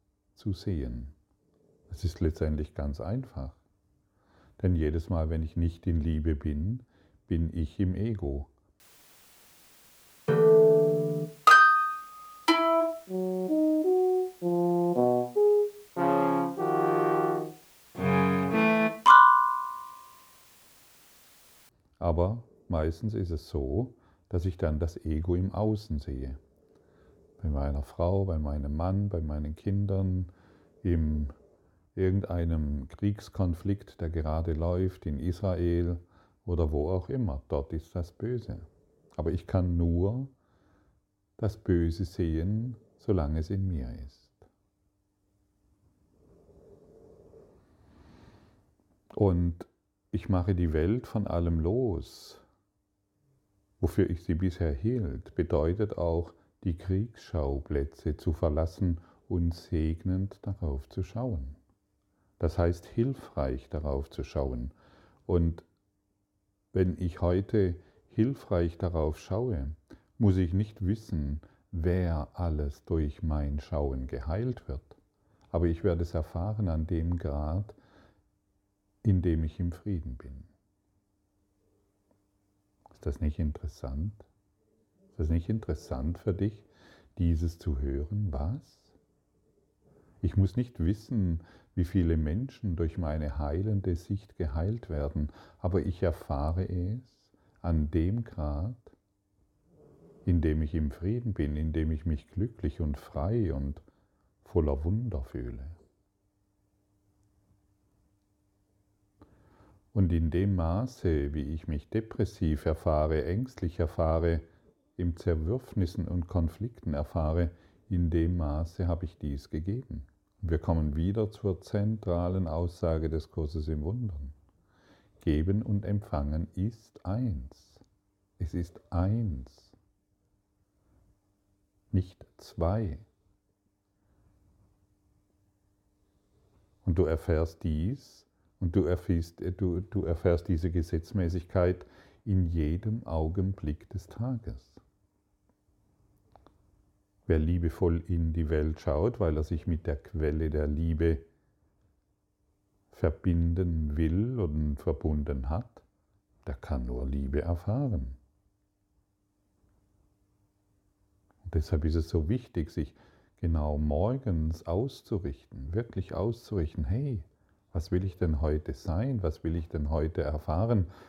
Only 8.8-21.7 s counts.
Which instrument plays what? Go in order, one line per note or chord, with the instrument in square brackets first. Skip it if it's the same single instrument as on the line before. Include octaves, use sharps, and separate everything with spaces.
[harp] D3 E3 A3 A#3 E4 G4
[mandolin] D#6 G6
E4
[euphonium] F#3
D#4
F#4
F3
B2
G#4
[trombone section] C#3 F3
D#3 F3 F#4 G4
[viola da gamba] F#2 C#3
E3 A3
[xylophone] B5 C6 D6 F6 F#6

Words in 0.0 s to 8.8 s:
zu sehen? Es ist letztendlich ganz einfach. Denn jedes Mal, wenn ich nicht in Liebe bin, bin ich im Ego.